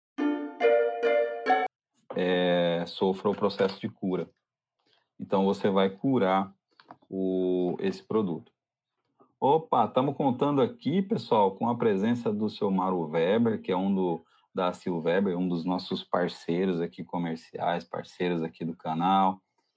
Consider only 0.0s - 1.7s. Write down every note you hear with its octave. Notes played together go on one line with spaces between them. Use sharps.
D4 F4 A4
A#4 D5 F5
A#4 D5 F5
A4 C#5 F#5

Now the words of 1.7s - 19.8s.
é, sofra o processo de cura. Então, você vai curar o, esse produto. Opa, estamos contando aqui, pessoal, com a presença do seu Mauro Weber, que é um do, da Silveber, um dos nossos parceiros aqui comerciais, parceiros aqui do canal.